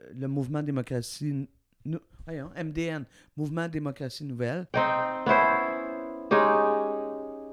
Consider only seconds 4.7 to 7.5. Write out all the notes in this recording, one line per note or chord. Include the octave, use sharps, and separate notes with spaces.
C4 D#4 G5
B3 C#4 E4 C5
G#3 C#4 D#4 G4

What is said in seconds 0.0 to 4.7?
le mouvement démocratie, voyons, MDN, mouvement démocratie nouvelle.